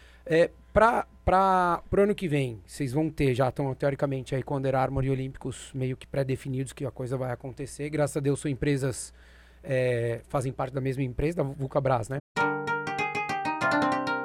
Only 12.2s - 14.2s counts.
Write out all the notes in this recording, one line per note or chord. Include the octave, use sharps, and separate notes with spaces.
D3 G3 A#4
A#4
G4
G#4
G#4
G4
D#4
C3 G3 F4
D4
C4
G4
A#4